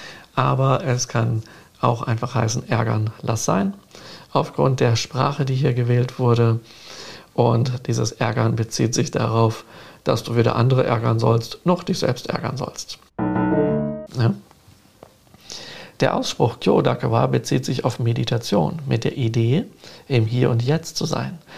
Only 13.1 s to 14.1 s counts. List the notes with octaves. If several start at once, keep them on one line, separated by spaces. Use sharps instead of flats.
B1
B1
D3 D#4
D2